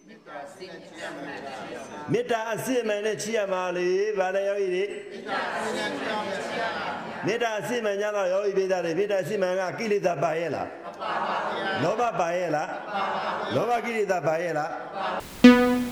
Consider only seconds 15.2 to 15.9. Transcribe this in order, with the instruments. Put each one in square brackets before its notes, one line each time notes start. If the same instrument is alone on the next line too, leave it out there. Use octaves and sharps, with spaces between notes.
[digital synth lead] B3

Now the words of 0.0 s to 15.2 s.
မေတ္တာစိတ်ကြမ်းမှန်တယ်မေတ္တာအစစ်မှန်နဲ့ချစ်ရမှာလေဗာလဲယောဂီတွေမေတ္တာအစစ်မှန်ကြတော့ယောဂီဘေးသားတွေမေတ္တာအစစ်မှန်ကကိလေသာပါရဲ့လားမပါပါဘူးလောဘပါရဲ့လားလောဘကိလေသာပါရဲ့လား